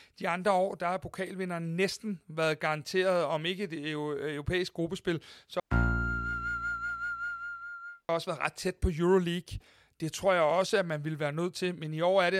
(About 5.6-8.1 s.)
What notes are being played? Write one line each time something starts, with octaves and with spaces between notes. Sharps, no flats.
A#1 F6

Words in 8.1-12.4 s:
har også været ret tæt på Euroleague. Det tror jeg også, at man vil være nødt til, men i år er det